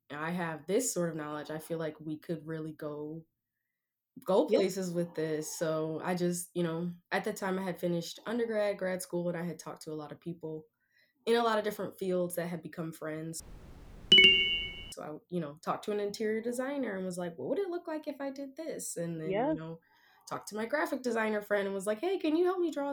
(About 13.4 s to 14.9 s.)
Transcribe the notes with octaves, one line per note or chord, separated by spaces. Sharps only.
F#7
C#7
F7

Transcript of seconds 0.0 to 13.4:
I have this sort of knowledge. I feel like we could really go go places with this. So I just, you know, at the time I had finished undergrad, grad school, and I had talked to a lot of people in a lot of different fields that had become friends.